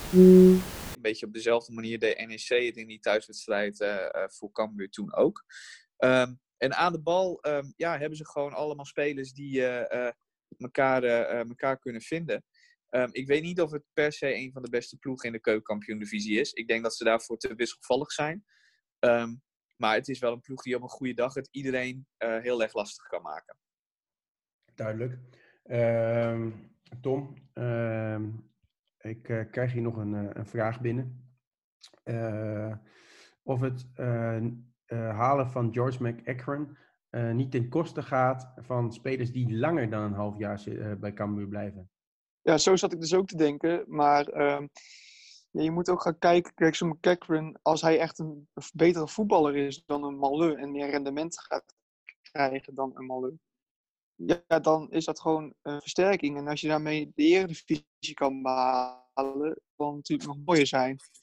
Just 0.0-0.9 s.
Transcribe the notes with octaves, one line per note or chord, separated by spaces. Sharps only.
F#3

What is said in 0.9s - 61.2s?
Een beetje op dezelfde manier deed NEC het in die thuiswedstrijd voor Cambuur toen ook. Um, en aan de bal ja, hebben ze gewoon allemaal spelers die elkaar, elkaar kunnen vinden. Um, ik weet niet of het per se een van de beste ploegen in de keukenkampioen-divisie is. Ik denk dat ze daarvoor te wisselvallig zijn. Um, maar het is wel een ploeg die op een goede dag het iedereen uh, heel erg lastig kan maken. Duidelijk. Uh, Tom, ik uh, krijg hier nog een, uh, een vraag binnen. of het halen van George McEachran niet ten koste gaat van spelers die langer dan een half jaar bij Cambuur blijven. Ja, zo zat ik dus ook te denken. Maar uh, ja, je moet ook gaan kijken. Kijk, zo'n als hij echt een betere voetballer is dan een Maleu en meer rendement gaat krijgen dan een Maleu. Ja, dan is dat gewoon een versterking. En als je daarmee de eredivisie kan behalen, dan natuurlijk nog mooier zijn.